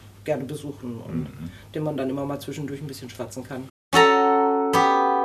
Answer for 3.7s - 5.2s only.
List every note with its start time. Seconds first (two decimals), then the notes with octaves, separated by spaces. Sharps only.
3.93 C#4 F#4 A4 A#5
4.73 B3 G4